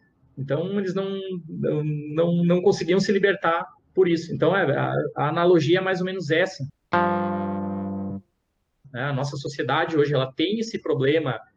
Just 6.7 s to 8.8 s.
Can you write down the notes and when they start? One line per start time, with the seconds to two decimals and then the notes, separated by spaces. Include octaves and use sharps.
6.93 G2 F3